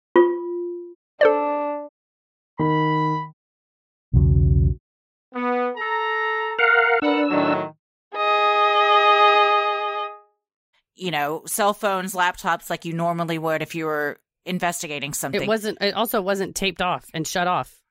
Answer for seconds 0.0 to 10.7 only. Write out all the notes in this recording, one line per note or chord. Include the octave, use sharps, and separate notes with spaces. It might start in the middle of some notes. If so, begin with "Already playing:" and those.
F4
D4 A4 C5 D5
D#3 B5
B1 E2 C#3 F#3
B3
A4 A#5
A#4 F5 F#5
D4 A#4 B4 F#5 E6
A2 D#3 F#3
G#4 D#5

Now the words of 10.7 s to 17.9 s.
you know, cell phones, laptops like you normally would if you were investigating something. It wasn't. It also wasn't taped off and shut off.